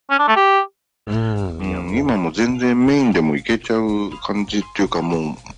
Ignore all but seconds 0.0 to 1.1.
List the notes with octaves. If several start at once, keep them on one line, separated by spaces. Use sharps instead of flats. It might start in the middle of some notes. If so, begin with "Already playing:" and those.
C#4
D4
A3
G4